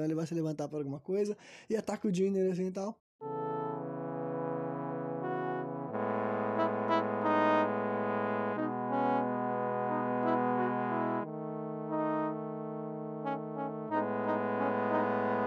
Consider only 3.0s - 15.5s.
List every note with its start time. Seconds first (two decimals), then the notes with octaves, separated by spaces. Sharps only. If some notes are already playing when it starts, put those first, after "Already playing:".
3.22 C#3 E3 B3 A4
5.22 F#4
5.89 A2 G#3 B3
6.56 E4
6.88 E4
7.22 D#4
8.56 B2 G#3 B3 D#4
8.90 C#4
9.89 D#4
10.23 E4
10.56 F#4
10.90 E4
11.23 D#3 A3
11.90 D#4
13.24 C#4
13.56 C#4
13.90 A2 G#3 B3 D#4
14.24 D#4
14.57 C#4
14.91 D#4